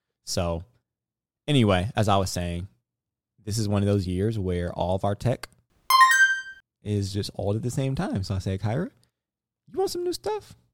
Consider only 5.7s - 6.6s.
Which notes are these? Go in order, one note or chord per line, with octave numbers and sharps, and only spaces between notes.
C6
A#6
G6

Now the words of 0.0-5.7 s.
So anyway, as I was saying, this is one of those years where all of our tech